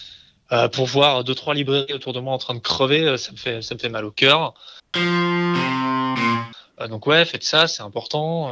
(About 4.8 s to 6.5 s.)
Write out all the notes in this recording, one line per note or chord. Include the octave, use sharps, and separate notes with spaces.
F3
C3
A#2